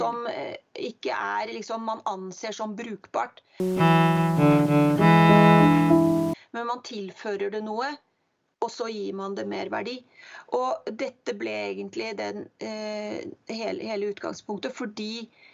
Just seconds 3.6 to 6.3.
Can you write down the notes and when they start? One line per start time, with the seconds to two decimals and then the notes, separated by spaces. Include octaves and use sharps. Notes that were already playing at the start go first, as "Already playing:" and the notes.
Already playing: F#3
3.77 E3
4.38 D3
4.68 D3
4.99 E3 G#3
5.29 G#3
5.60 D4
5.90 E4